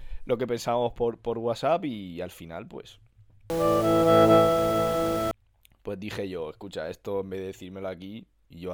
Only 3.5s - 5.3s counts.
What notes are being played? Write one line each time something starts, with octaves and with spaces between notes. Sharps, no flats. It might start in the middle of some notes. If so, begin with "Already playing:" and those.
Already playing: E3
A2 D5
E3 E5
A2 E5
E3 E5
A2
E3
A2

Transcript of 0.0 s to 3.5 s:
lo que pensábamos por, por WhatsApp y al final, pues,